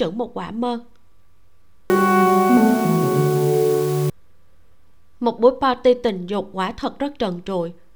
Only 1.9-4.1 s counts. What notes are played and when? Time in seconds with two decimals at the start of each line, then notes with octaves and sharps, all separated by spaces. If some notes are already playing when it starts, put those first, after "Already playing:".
Already playing: G3 F#4
2.23 F#3
2.28 G3
2.49 B3
2.57 A3
2.85 E3
3.03 C#3
3.14 D3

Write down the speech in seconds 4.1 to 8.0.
Một buổi party tình dục quả thật rất trần trụi,